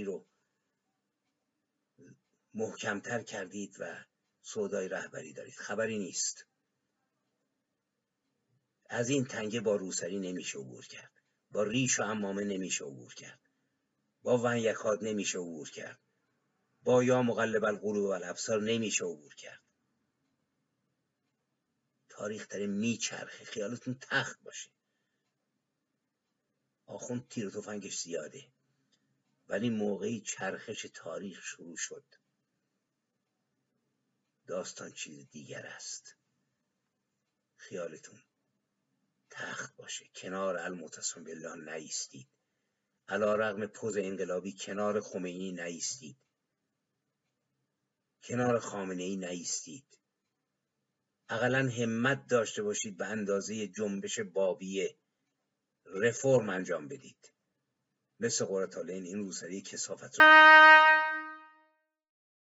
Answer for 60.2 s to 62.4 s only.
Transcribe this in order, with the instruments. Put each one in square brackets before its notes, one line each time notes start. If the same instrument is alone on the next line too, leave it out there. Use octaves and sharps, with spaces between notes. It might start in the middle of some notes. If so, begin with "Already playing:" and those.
Already playing: [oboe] D#4